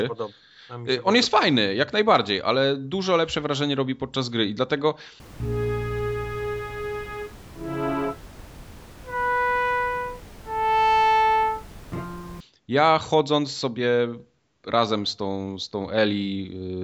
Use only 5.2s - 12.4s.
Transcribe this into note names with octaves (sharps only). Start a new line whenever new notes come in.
A#1 G#4
C#3 F3 E4
B4
A4
F3